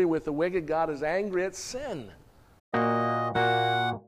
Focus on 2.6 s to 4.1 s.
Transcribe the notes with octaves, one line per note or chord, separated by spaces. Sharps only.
A#2 A#3 F#4 D#5
A#2 A#3 F#4 F#5